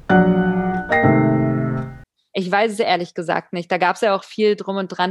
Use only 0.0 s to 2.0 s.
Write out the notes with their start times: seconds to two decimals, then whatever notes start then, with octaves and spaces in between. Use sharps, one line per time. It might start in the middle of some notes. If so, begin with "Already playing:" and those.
0.10 A#1 F#3 D5 F#5 F#6
0.89 A#3 D#5 G5 A#6 C7
1.03 G#2 C3 D#3 A3